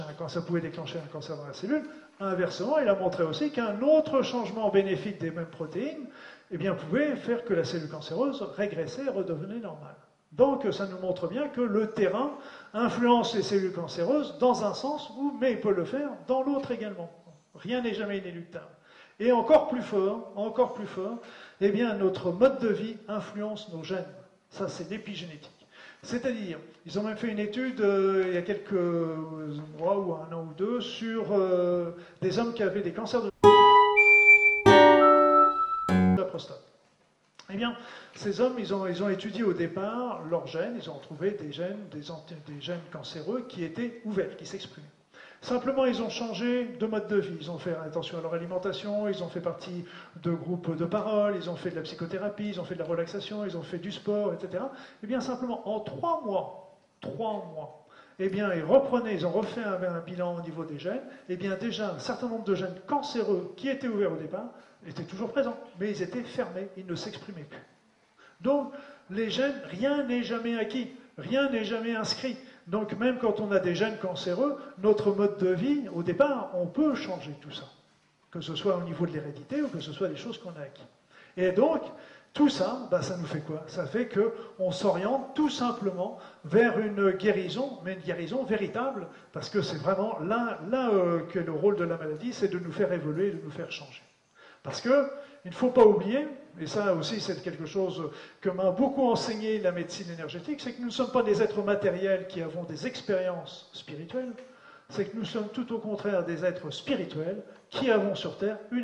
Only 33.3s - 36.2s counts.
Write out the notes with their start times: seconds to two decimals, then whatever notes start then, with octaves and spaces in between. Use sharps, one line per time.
33.44 G#4 B5
33.97 D7
34.66 D4 F#4 G4 A#5
35.01 E6
35.89 F#2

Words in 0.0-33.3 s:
un, ça pouvait déclencher un cancer dans la cellule. Inversement, il a montré aussi qu'un autre changement bénéfique des mêmes protéines eh bien, pouvait faire que la cellule cancéreuse régressait et redevenait normale. Donc ça nous montre bien que le terrain influence les cellules cancéreuses dans un sens, mais il peut le faire dans l'autre également. Rien n'est jamais inéluctable. Et encore plus fort, encore plus fort, eh bien notre mode de vie influence nos gènes. Ça, c'est l'épigénétique. C'est-à-dire, ils ont même fait une étude euh, il y a quelques mois ou un an ou deux sur euh, des hommes qui avaient des cancers de